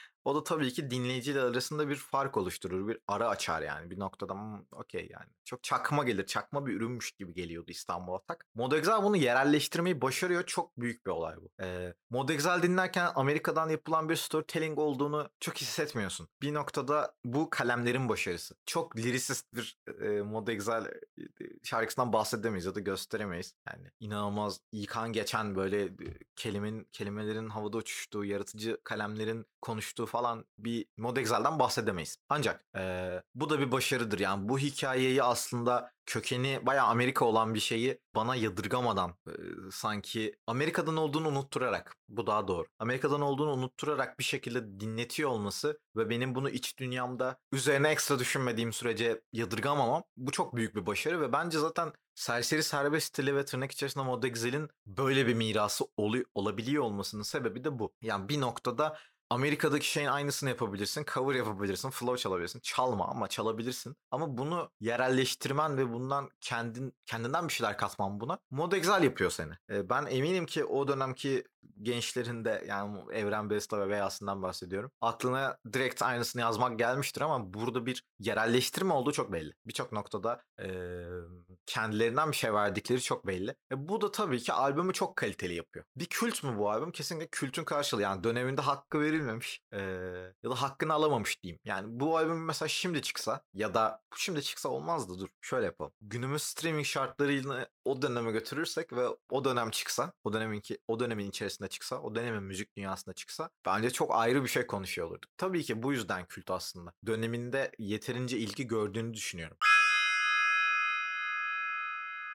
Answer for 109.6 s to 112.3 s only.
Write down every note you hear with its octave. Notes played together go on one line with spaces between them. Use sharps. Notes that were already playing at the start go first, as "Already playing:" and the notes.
D#6 E6 F#6 G#6 C7 D#7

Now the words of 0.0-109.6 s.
o da tabii ki dinleyiciyle arasında bir fark oluşturur. Bir ara açar yani. Bir noktada okey yani. Çok çakma gelir. Çakma bir ürünmüş gibi geliyordu İstanbul Atak. Mod Exile bunu yerelleştirmeyi başarıyor. Çok büyük bir olay bu. Ee, Mod Exile dinlerken Amerika'dan yapılan bir storytelling olduğunu çok hissetmiyorsun. Bir noktada bu kalemlerin başarısı. Çok liricist bir e, Mod Exile şarkısından bahsedemeyiz ya da gösteremeyiz. Yani inanılmaz yıkan geçen böyle kelimenin kelimelerin havada uçuştuğu, yaratıcı kalemlerin konuştuğu falan bir Mod Excel'den bahsedemeyiz. Ancak e, bu da bir başarıdır. Yani bu hikayeyi aslında kökeni baya Amerika olan bir şeyi bana yadırgamadan e, sanki Amerika'dan olduğunu unutturarak bu daha doğru. Amerika'dan olduğunu unutturarak bir şekilde dinletiyor olması ve benim bunu iç dünyamda üzerine ekstra düşünmediğim sürece yadırgamamam bu çok büyük bir başarı ve bence zaten serseri serbest stili ve tırnak içerisinde Mod Excel'in böyle bir mirası ol- olabiliyor olmasının sebebi de bu. Yani bir noktada Amerika'daki şeyin aynısını yapabilirsin. Cover yapabilirsin. Flow çalabilirsin. Çalma ama çalabilirsin. Ama bunu yerelleştirmen ve bundan kendin kendinden bir şeyler katman buna Mod Exile yapıyor seni. E, ben eminim ki o dönemki gençlerin de yani Evren Besta ve Beyaz'ından bahsediyorum. Aklına direkt aynısını yazmak gelmiştir ama burada bir yerelleştirme olduğu çok belli. Birçok noktada e, kendilerinden bir şey verdikleri çok belli. E, bu da tabii ki albümü çok kaliteli yapıyor. Bir kült mü bu albüm? Kesinlikle kültün karşılığı. Yani döneminde hakkı verilmemiş e, ya da hakkını alamamış diyeyim. Yani bu albüm mesela şimdi çıksa ya da şimdi çıksa olmazdı dur şöyle yapalım. Günümüz streaming şartlarıyla o döneme götürürsek ve o dönem çıksa, o döneminki o dönemin içerisinde çıksa, o dönemin müzik dünyasında çıksa bence çok ayrı bir şey konuşuyor olurduk. Tabii ki bu yüzden kült aslında. Döneminde yeterince ilgi gördüğünü düşünüyorum.